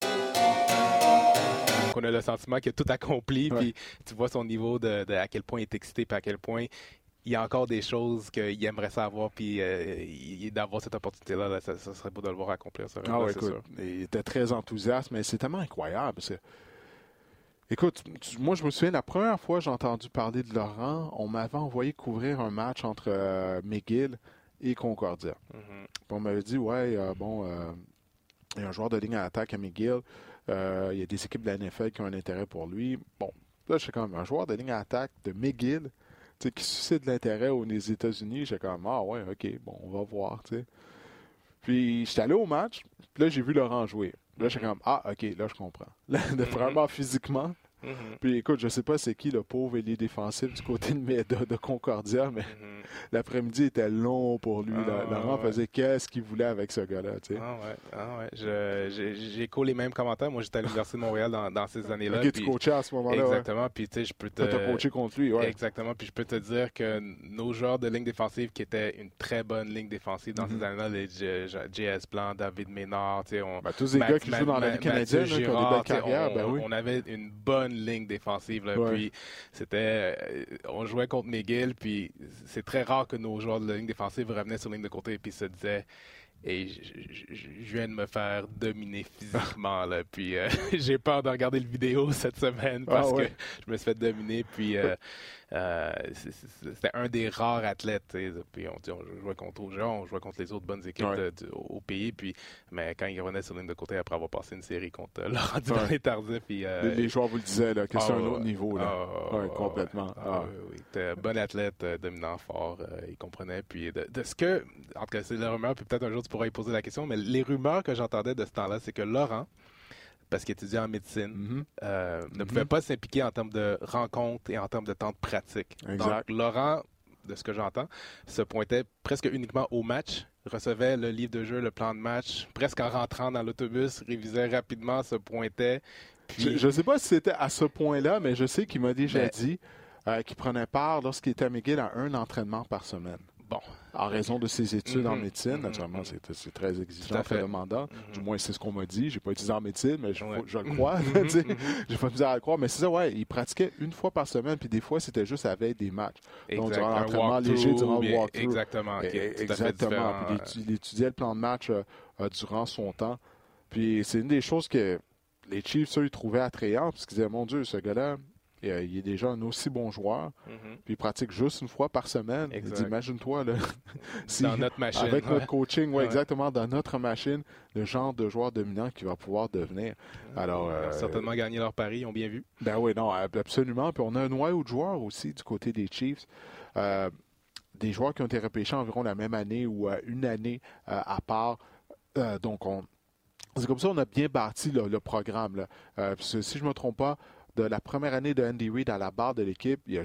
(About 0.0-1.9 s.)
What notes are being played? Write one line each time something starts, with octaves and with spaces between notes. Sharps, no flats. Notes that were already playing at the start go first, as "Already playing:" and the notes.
G3 C4 E4 G#4 B4
F3 A#3 D4 F#4
A#2 F#3 A#3 C#4
F3 A#3 D#4
C3 D#3 G#3 C#4
A2 E3 G3 B3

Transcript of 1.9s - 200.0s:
a le sentiment qu'il a tout accompli, puis tu vois son niveau de, de à quel point il est excité, puis à quel point il y a encore des choses qu'il aimerait savoir, puis euh, d'avoir cette opportunité-là, là, ça, ça serait beau de le voir accomplir ça. Ah là, écoute, sûr. il était très enthousiaste, mais c'est tellement incroyable. parce que- Écoute, tu- moi je me souviens, la première fois que j'ai entendu parler de Laurent, on m'avait envoyé couvrir un match entre euh, McGill et Concordia. Mhm. Puis on m'avait dit, ouais, euh, bon, euh, il y a un joueur de ligne à attaque à McGill, il y a des équipes de la NFL qui ont un intérêt pour lui. Bon, là, je suis quand même un joueur de ligne à attaque de McGill, qui suscite de l'intérêt aux États-Unis. J'étais comme, ah ouais, ok, bon, on va voir, tu sais. Puis j'étais allé au match, puis là, j'ai vu Laurent jouer. Là, j'étais comme, ah, ok, là, je comprends. Là, de- Mhm. Vraiment physiquement, Mm-hmm. Puis écoute, je sais pas c'est qui le pauvre ailier défensif du côté de, de, Concordia, mais mm-hmm. l'après-midi était long pour lui. Ah, Laurent faisait qu'est-ce qu'il voulait avec ce gars-là. Tu sais. Ah ouais, ah ouais. J'ai écho les mêmes commentaires. Moi, j'étais à l'Université de Montréal dans, dans ces années-là. Ok, tu coachais à ce moment-là. Exactement. Puis tu sais, je peux te. Tu coaché contre lui, ouais. Exactement. Puis je peux te dire que nos joueurs de ligne défensive, qui étaient une très bonne ligne défensive dans ces mm-hmm. années-là, les J.S. Blanc, David Ménard, tu sais, on. Ben, tous les gars qui jouent dans la Ligue canadienne, qui ont des belles carrières, ben oui. On avait une bonne ligne défensive. Là, Puis c'était, euh, on jouait contre McGill, puis c'est très rare que nos joueurs de la ligne défensive revenaient sur la ligne de côté et puis se disaient et je, viens de me faire dominer physiquement là. Puis euh, j'ai peur de regarder le vidéo cette semaine ah parce que je me suis fait dominer puis euh, euh, c'était un des rares athlètes. Puis on, on, jouait contre on jouait contre les autres bonnes équipes au pays. Puis, mais quand il revenait sur ligne de côté après avoir passé une série contre Laurent Duvernay ouais. Tardif. Puis, euh, les, joueurs vous le disaient, là, que c'est un ah, autre niveau. Là. Ah, complètement. Ah, oui, oui. bon athlète, euh, dominant, fort. il comprenait. Puis de, ce que, en tout cas, c'est la rumeur, puis peut-être un jour tu pourras y poser la question, mais les rumeurs que j'entendais de ce temps-là, c'est que Laurent, parce qu'il étudiait en médecine, mhm. euh, ne pouvait mhm. pas s'impliquer en termes de rencontres et en termes de temps de pratique. Donc, Laurent, de ce que j'entends, se pointait presque uniquement au match, recevait le livre de jeu, le plan de match, presque en rentrant dans l'autobus, révisait rapidement, se pointait. Je ne sais pas si c'était à ce point-là, mais je sais qu'il m'a déjà dit euh, qu'il prenait part lorsqu'il était à McGill à un entraînement par semaine. Bon. En raison de ses études en mm-hmm. médecine, mm-hmm. naturellement, c'est très exigeant, très demandant. Mm-hmm. Du moins, c'est ce qu'on m'a dit. J'ai pas étudié en médecine, mais je, le crois. J'ai pas misère à le croire. Mais c'est ça, ouais, il pratiquait une fois par semaine, puis des fois, c'était juste avec des matchs. Donc, durant l'entraînement léger, durant le walkthrough. Exactement. exactement. Puis il, étudiait le plan de match euh, euh, durant son temps. Puis c'est une des choses que les Chiefs, ça, ils trouvaient attrayant, parce qu'ils disaient, mon Dieu, ce gars-là, euh, il est déjà un aussi bon joueur, mm-hmm. puis il pratique juste une fois par semaine. Imagine-toi, dans notre machine. Avec notre coaching, ouais, exactement, dans notre machine, le genre de joueur dominant qu'il va pouvoir devenir. Alors, ils ont euh, certainement gagné leur pari, ils ont bien vu. Ben oui, non, absolument. Puis on a un noyau de joueurs aussi du côté des Chiefs. Euh, des joueurs qui ont été repêchés environ la même année ou une année à part. donc, on, c'est comme ça on a bien bâti le programme. Là. si je ne me trompe pas, de la première année de Andy Reid à la barre de l'équipe, il y a